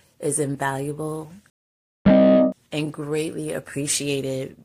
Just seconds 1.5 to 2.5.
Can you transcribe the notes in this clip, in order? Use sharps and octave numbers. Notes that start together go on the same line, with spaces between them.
D#2 G3 G#3 C4 D5 D#5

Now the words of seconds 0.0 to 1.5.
is invaluable